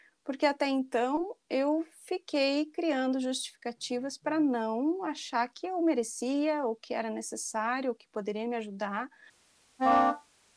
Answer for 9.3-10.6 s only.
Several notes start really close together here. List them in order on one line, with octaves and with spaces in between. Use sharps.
C4 A#3 D4